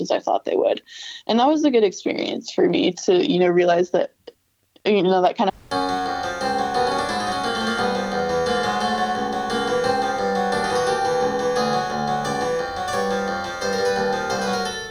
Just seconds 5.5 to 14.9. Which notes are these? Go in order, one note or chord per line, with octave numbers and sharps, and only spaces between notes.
F#2 C#4
F#3
F2
F3
C#2 C4
F#3
D#2 B3
F#3 C#4
D4
G#2 E4
D#4
F#3 C#4
F2 A#3
A3
F3
A#3
C2 B3
F3
E2
E3
G#2 A#3
F#3 G#3
G#2 A3
F#3
C#2
F#3
C#2 A#3
E3
C#2 C4
F3
G2
F#3
D#2 D4
D#4
E3
F#4
D#2 G4
E3
C#2
E3
D2 G#4
F#3
D2
F#3
C#2 D5
E3
F2
F#3
D5
G2 C#5
F3
F2
F3
G2 C5
A#4
G2
B4
D#2
F3
C2 C5
B4
F#3
A#4
A4